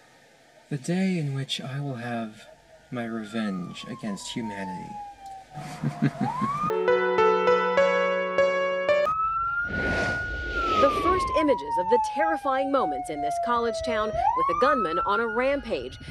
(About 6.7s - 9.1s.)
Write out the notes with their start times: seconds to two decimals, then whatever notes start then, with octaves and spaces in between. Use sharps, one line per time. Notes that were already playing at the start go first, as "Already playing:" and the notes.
Already playing: F#3 A4
6.88 B4
7.18 A4
7.47 B4
7.77 C#5
8.38 C#5
8.89 D5